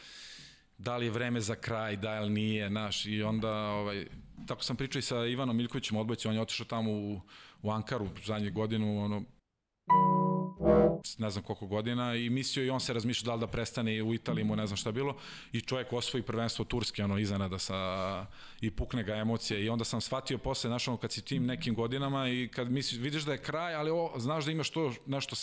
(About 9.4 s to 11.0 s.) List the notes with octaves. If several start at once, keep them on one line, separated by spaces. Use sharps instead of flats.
D#3 F#3 B5
C#2 D3 E3 G3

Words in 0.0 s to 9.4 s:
da li je vreme za kraj, da li nije, naš, i onda, ovaj, tako sam pričao i sa Ivanom Miljkovićem Odbojcem, on je otišao tamo u, u Ankaru zadnju godinu, ono,